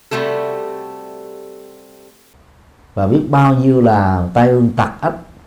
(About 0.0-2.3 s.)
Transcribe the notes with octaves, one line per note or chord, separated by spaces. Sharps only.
C3 G3 A3 F#4 A4